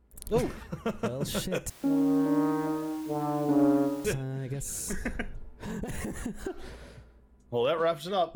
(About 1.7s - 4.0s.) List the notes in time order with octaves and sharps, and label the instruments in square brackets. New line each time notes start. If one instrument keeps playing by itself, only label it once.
[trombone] D#3 [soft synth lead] C#4
[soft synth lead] D4
D#4
[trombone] D3
[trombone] C#3 [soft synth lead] D4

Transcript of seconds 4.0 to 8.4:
Uh, I guess. Well, that wraps it up.